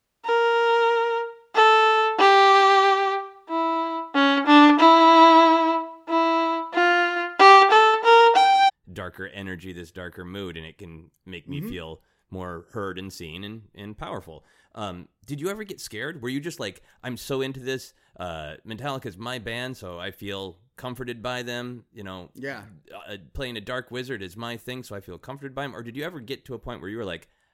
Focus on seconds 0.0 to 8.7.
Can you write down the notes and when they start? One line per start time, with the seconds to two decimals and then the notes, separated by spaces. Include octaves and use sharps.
0.26 A#4
1.55 A4
2.19 G4
3.49 E4
4.15 C#4
4.47 D4
4.79 E4
6.09 E4
6.74 F4
7.39 G4
7.71 A4
8.04 A#4
8.36 G5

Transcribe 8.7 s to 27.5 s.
darker energy, this darker mood, and it can make Mm-hmm. me feel more heard and seen and, and powerful. Um, did you ever get scared? Were you just like, I'm so into this? Uh, Metallica's my band, so I feel comforted by them. You know, Yeah. uh, playing a dark wizard is my thing, so I feel comforted by them. Or did you ever get to a point where you were like,